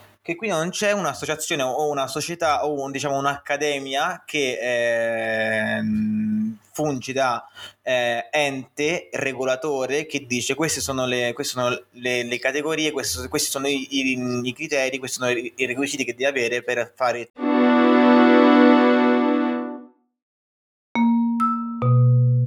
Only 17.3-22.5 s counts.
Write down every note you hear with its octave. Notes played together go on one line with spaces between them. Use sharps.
B3 D4 E4 F#4
A#3
E6
B2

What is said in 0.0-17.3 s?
che qui non c'è un'associazione o una società o un, diciamo un'accademia che eh, fungi da eh, ente regolatore che dice queste sono le, queste sono le, le categorie, questi, questi sono i, i, i, criteri, questi sono i, i, requisiti che devi avere per fare